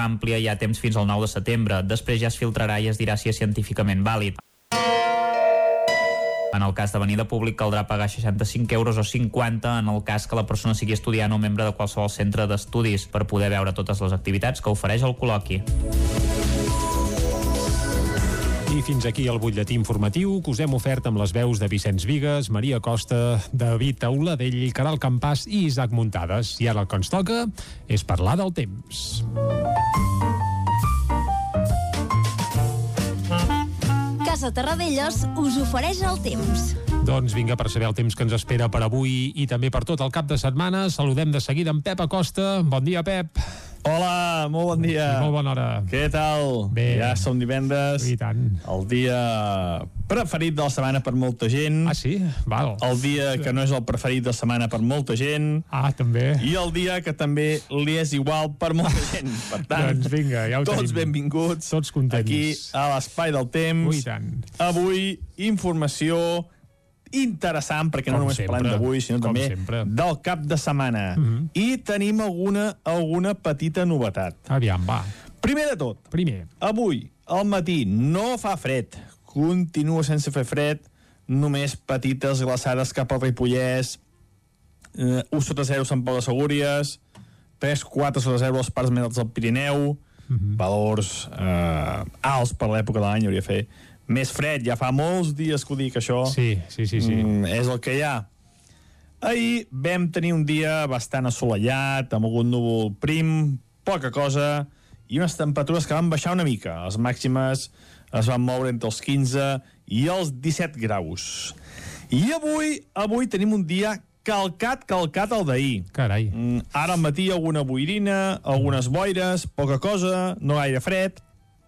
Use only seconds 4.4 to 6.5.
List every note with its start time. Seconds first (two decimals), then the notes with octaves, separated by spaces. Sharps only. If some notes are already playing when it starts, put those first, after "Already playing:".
4.72 A#3 F4 A#4 B4
5.34 A#4 D5 E5
5.88 B5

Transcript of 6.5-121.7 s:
En el cas de venir de públic caldrà pagar 65 euros o 50 en el cas que la persona sigui estudiant o membre de qualsevol centre d'estudis per poder veure totes les activitats que ofereix el col·loqui. I fins aquí el butlletí informatiu que us hem ofert amb les veus de Vicenç Vigues, Maria Costa, David Auladell, Caral Campàs i Isaac Muntades. I ara el que ens toca és parlar del temps. Casa Terradellos us ofereix el temps. Doncs vinga, per saber el temps que ens espera per avui i també per tot el cap de setmana, saludem de seguida en Pep Acosta. Bon dia, Pep. Hola, molt bon dia. Sí, molt bona hora. Què tal? Bé. Ja som divendres. I tant. El dia preferit de la setmana per molta gent. Ah, sí? Val. El dia que no és el preferit de la setmana per molta gent. Ah, també. I el dia que també li és igual per molta gent. Per tant, doncs vinga, ja ho tots tenim. benvinguts. Tots contents. Aquí a l'Espai del Temps. Ui, tant. Avui, informació interessant, perquè no Com només sempre, parlem d'avui, sinó com també sempre. del cap de setmana. Mhm. I tenim alguna, alguna petita novetat. Aviam, va. Primer de tot, Primer. avui, al matí, no fa fred. Continua sense fer fred, només petites glaçades cap al Ripollès, eh, 1 sota 0 Sant Pau de Segúries, 3, 4 sota 0 als parts més alts del Pirineu, valors eh, alts per l'època de l'any, hauria de fer més fred, ja fa molts dies que ho dic això Sí, sí, sí. sí. mm, és el que hi ha ahir vam tenir un dia bastant assolellat amb algun núvol prim poca cosa i unes temperatures que van baixar una mica les màximes es van moure entre els 15 i els 17 graus i avui avui tenim un dia calcat, calcat al d'ahir Carai. Mm, ara al matí alguna boirina, algunes boires, poca cosa, no gaire fred,